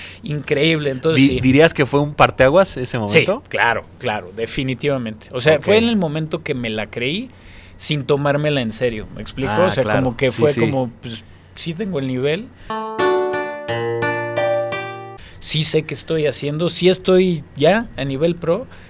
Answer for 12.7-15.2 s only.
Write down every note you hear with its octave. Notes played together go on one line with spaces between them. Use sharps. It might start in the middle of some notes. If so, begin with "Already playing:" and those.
Already playing: A3
D4 F#4
D4
A#2
D4
G4 D5
G4